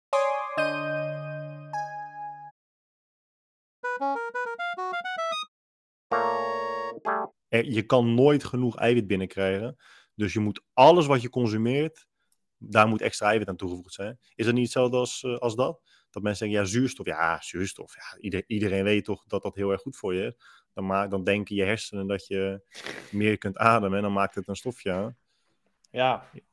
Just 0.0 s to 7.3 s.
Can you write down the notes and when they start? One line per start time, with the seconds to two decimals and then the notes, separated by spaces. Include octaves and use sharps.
0.13 C#5 D5 G#5 C6 D6 D#6
0.57 D3 D#5 G6 D#7
1.73 G#5
3.84 B4
4.00 C#4
4.15 A#4
4.34 B4
4.46 A#4
4.59 F5
4.78 F#4
4.93 F5
5.05 F#5
5.18 E5
5.32 D#6
6.12 A#2 A3 A#3 C#5 A#5
7.05 G3 A3 G#4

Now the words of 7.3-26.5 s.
er- je kan nooit genoeg eiwit binnenkrijgen. Dus je moet alles wat je consumeert, daar moet extra eiwit aan toegevoegd zijn. Is dat niet hetzelfde als, als dat? Dat mensen zeggen, ja, zuurstof. Ja, zuurstof. Ja, ieder- iedereen weet toch dat dat heel erg goed voor je is. Dan, ma- dan denken je hersenen dat je meer kunt ademen en dan maakt het een stofje aan. Ja,